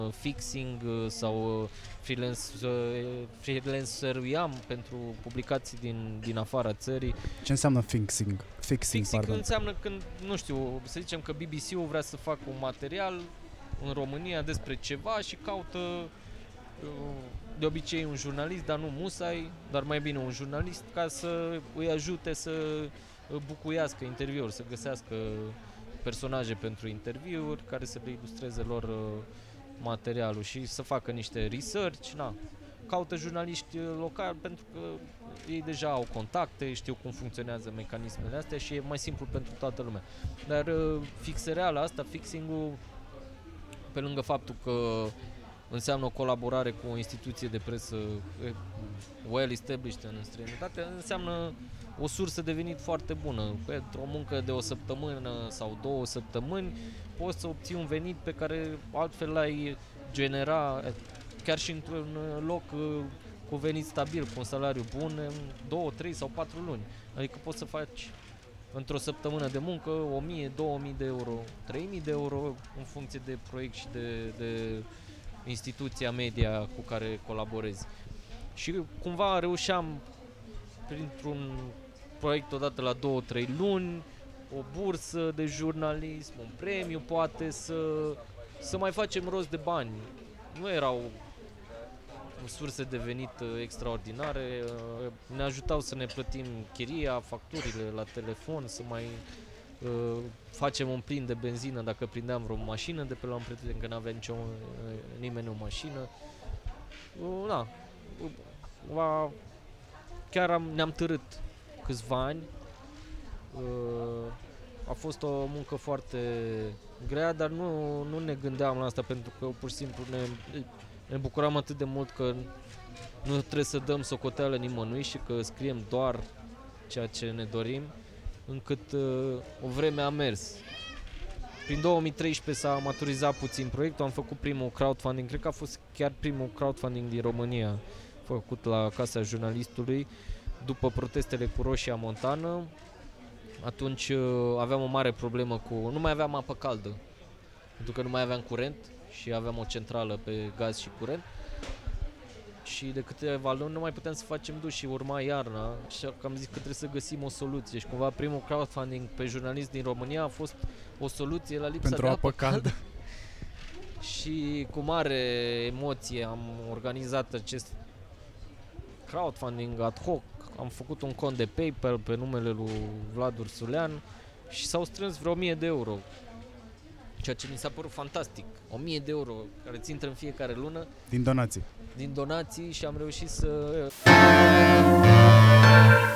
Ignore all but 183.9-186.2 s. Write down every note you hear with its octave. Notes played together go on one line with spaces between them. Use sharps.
F#2 D3 F3 C#4 D#4 F4 A4 E5
A2 B4 D5
A#4 C5 A5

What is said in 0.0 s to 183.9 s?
fixing sau freelanceruiam pentru publicații din, din afara țării. Ce înseamnă fixing? Fixing, fixing înseamnă când, nu știu, să zicem că BBC-ul vrea să facă un material în România despre ceva și caută uh, de obicei un jurnalist, dar nu musai, dar mai bine un jurnalist ca să îi ajute să bucuiască interviuri, să găsească personaje pentru interviuri care să le ilustreze lor uh, materialul și să facă niște research, na. Caută jurnaliști uh, locali pentru că ei deja au contacte, știu cum funcționează mecanismele astea și e mai simplu pentru toată lumea. Dar uh, fixereala asta, fixing-ul, pe lângă faptul că înseamnă o colaborare cu o instituție de presă eh, well established în străinătate, înseamnă o sursă de venit foarte bună. Pentru o muncă de o săptămână sau două săptămâni poți să obții un venit pe care altfel l-ai genera eh, chiar și într-un loc eh, cu venit stabil, cu un salariu bun, în două, trei sau patru luni. Adică poți să faci într-o săptămână de muncă 1000, 2000 de euro, 3000 de euro în funcție de proiect și de, de instituția media cu care colaborezi. Și cumva reușeam printr-un proiect odată la 2-3 luni, o bursă de jurnalism, un premiu poate să, să mai facem rost de bani. Nu erau surse de venit uh, extraordinare, uh, ne ajutau să ne plătim chiria, facturile la telefon, să mai uh, facem un plin de benzină dacă prindeam vreo mașină de pe la un prieten că n-avea nicio, uh, nimeni o mașină. Uh, na, uh, chiar am, ne-am târât câțiva ani. Uh, a fost o muncă foarte grea, dar nu, nu ne gândeam la asta pentru că pur și simplu ne, ne bucuram atât de mult că nu trebuie să dăm socoteală nimănui și că scriem doar ceea ce ne dorim, încât uh, o vreme a mers. Prin 2013 s-a maturizat puțin proiectul, am făcut primul crowdfunding, cred că a fost chiar primul crowdfunding din România făcut la Casa Jurnalistului după protestele cu Roșia Montană. Atunci uh, aveam o mare problemă cu... nu mai aveam apă caldă, pentru că nu mai aveam curent și aveam o centrală pe gaz și curent și de câteva luni nu mai puteam să facem duș și urma iarna și că am zis că trebuie să găsim o soluție și cumva primul crowdfunding pe jurnalist din România a fost o soluție la lipsa Pentru de apă caldă. și cu mare emoție am organizat acest crowdfunding ad hoc, am făcut un cont de PayPal pe numele lui Vlad Ursulean și s-au strâns vreo 1000 de euro ceea ce mi s-a părut fantastic. 1000 de euro care ți intră în fiecare lună Din donații. din donații și am reușit să